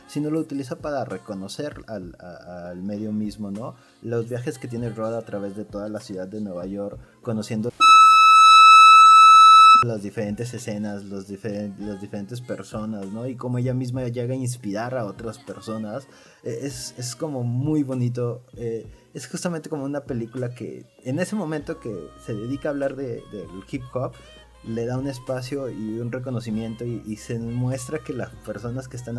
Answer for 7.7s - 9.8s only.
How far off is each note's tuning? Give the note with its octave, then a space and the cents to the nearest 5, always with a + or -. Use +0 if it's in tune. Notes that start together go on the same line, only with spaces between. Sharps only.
E6 -15